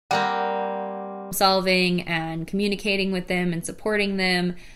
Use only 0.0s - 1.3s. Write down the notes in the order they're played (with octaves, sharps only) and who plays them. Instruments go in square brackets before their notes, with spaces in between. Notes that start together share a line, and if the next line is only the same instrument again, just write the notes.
[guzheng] G3 A#3 C4 [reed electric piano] F#5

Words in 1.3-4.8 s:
solving and communicating with them and supporting them